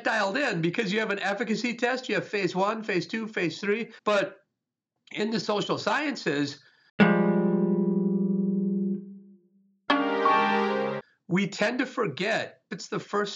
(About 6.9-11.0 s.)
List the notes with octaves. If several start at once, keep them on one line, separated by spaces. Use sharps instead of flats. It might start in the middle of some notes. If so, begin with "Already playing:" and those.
F3 G3 G#3
G#3 C#4 D4 G4 A#4 F5
G5 A5 C#6
C#3 C5